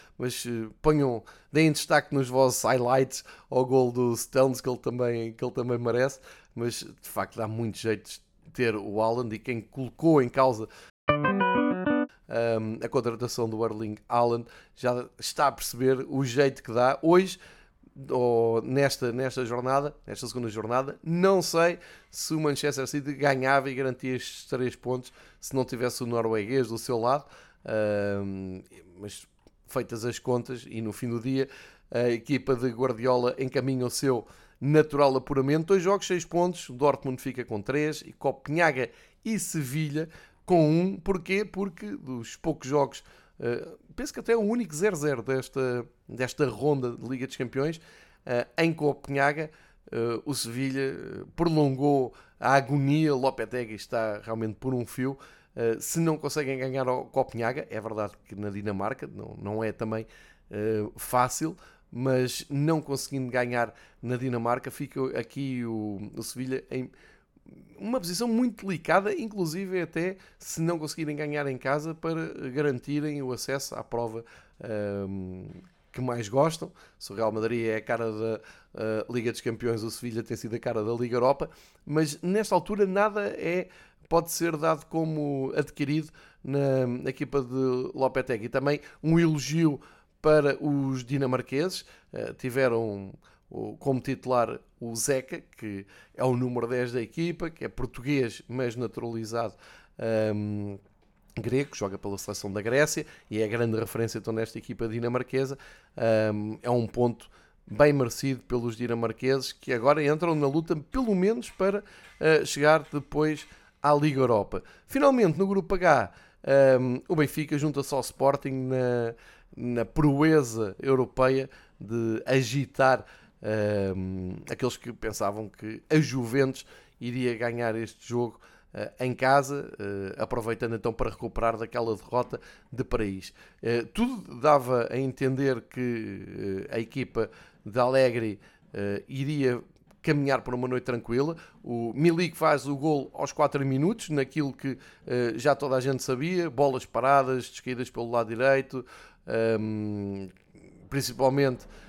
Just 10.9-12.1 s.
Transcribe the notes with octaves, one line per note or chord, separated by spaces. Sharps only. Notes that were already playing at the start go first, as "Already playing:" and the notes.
D3 D5
G3 B3 C5
F#3 B4
B3 D4
F#3
B3 D4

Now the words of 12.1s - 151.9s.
um, a contratação do Erling Haaland, já está a perceber o jeito que dá. Hoje, ou nesta, nesta jornada, nesta segunda jornada, não sei se o Manchester City ganhava e garantia estes três pontos se não tivesse o norueguês do seu lado. Um, mas feitas as contas e no fim do dia a equipa de Guardiola encaminha o seu natural apuramento. Dois jogos, seis pontos. Dortmund fica com três e Copenhaga e Sevilha com um. Porquê? Porque dos poucos jogos, uh, penso que até o único 0-0 desta, desta ronda de Liga dos Campeões, uh, em Copenhaga, uh, o Sevilha prolongou a agonia. Lopetegui está realmente por um fio. se não conseguem ganhar ao Copenhaga, é verdade que na Dinamarca não, não é também fácil, mas não conseguindo ganhar na Dinamarca, fica aqui o, o Sevilha em uma posição muito delicada, inclusive até se não conseguirem ganhar em casa para garantirem o acesso à prova um, que mais gostam. Se o Real Madrid é a cara da uh, Liga dos Campeões, o Sevilha tem sido a cara da Liga Europa, mas nesta altura nada é pode ser dado como adquirido na, equipa de Lopetegui. Também um elogio para os dinamarqueses, uh, tiveram como titular o Zeca, que é o número 10 da equipa, que é português, mas naturalizado um, grego, joga pela seleção da Grécia e é grande referência então nesta equipa dinamarquesa. Um, é um ponto bem merecido pelos dinamarqueses que agora entram na luta, pelo menos para uh, chegar depois à Liga Europa. Finalmente, no grupo H, um, o Benfica junta-se ao Sporting na, na proeza europeia de agitar Uh, aqueles que pensavam que a Juventus iria ganhar este jogo uh, em casa, uh, aproveitando então para recuperar daquela derrota de Paris. Eh, tudo dava a entender que a equipa de Alegre iria caminhar para uma noite tranquila. O Milik faz o gol aos 4 minutos, naquilo que uh, já toda a gente sabia: bolas paradas, descaídas pelo lado direito, um, principalmente